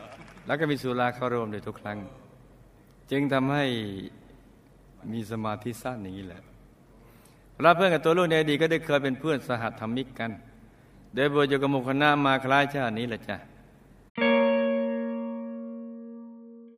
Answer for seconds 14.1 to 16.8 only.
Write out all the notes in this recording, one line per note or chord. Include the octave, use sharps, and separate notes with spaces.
A#3 C#5